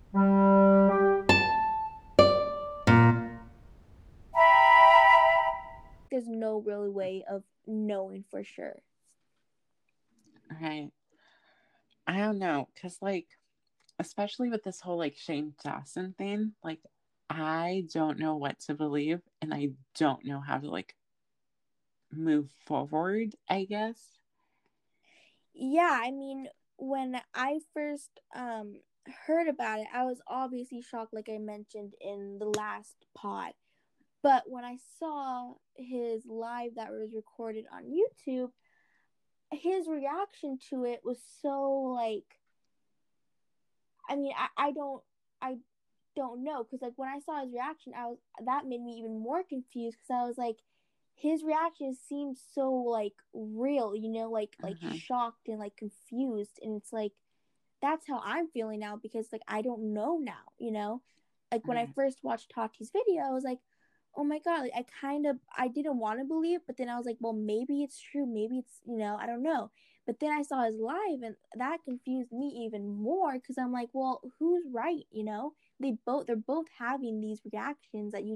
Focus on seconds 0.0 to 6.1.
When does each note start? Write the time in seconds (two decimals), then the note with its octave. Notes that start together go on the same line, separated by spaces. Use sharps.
0.14 G3
0.89 G4
1.29 A5
2.19 D5
2.87 A#2
4.34 E5 G5 A#5 B5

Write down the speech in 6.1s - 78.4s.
there's no really way of knowing for sure. Right. I don't know, cause like especially with this whole like Shane Dawson thing, like I don't know what to believe and I don't know how to like move forward, I guess. Yeah, I mean, when I first um heard about it, I was obviously shocked like I mentioned in the last pod. But when I saw his live that was recorded on YouTube, his reaction to it was so like I mean, I, I don't I don't know because like when I saw his reaction, I was that made me even more confused because I was like, his reaction seemed so like real, you know, like like mm-hmm. shocked and like confused, and it's like that's how I'm feeling now because like I don't know now, you know, like when mm-hmm. I first watched Tati's video, I was like, oh my god, like I kind of I didn't want to believe, but then I was like, well, maybe it's true, maybe it's you know, I don't know. But then I saw his live, and that confused me even more because I'm like, well, who's right? You know, they both they're both having these reactions that you